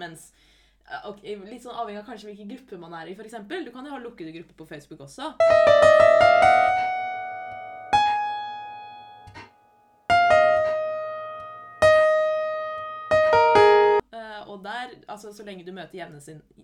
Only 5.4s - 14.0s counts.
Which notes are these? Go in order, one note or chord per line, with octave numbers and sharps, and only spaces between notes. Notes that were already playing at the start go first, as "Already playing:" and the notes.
Already playing: E5
D#5
D5
D#5
E5
F5
F#5
G#5
F5
D#5
D#5
D#5
A#4
G#4